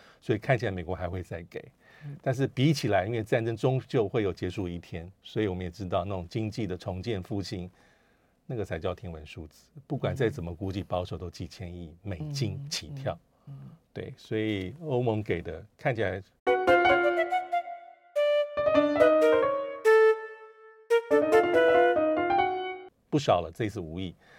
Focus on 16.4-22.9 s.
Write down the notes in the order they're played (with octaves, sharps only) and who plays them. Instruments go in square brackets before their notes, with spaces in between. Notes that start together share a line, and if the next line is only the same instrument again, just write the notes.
[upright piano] F#4 F#5 [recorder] B4
[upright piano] F4 F5 [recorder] C5
[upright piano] F#5
[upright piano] F4 F5 [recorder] C#5
[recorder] D5
E5
F#5
F5
D5
[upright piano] D5
D#5
D4 D5
E5
[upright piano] D#4 D#5 [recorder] B4
[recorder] A#4
[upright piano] C5
C#5
[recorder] A4
A#4
[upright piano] D4 D5 [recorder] A4
[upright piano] D#4 D#5
[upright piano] F4 F5 [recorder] A4
[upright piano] F4 F5
[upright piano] E4 E5 [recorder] B4
[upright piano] E5
F4 F5
D#4 D#5
F4 F5
G5
F#4 F#5